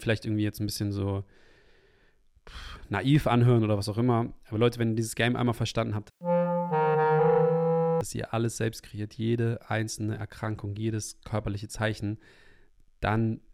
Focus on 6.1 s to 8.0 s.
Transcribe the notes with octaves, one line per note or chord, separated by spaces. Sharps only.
F3
D#3
D#3
E3